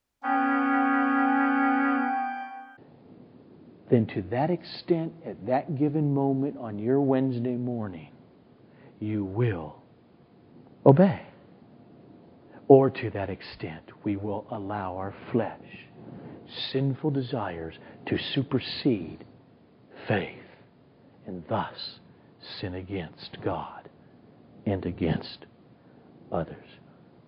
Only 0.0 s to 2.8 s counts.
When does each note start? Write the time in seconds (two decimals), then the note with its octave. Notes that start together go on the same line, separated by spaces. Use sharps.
0.23 B3 C#4 G5